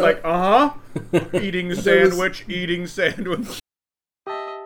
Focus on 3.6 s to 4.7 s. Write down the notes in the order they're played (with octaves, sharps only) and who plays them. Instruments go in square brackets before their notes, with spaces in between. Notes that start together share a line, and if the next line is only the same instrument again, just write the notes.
[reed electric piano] G4 A5 [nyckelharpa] D#5 E5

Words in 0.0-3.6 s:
No. like uh huh, eating There was- sandwich, eating sandwich.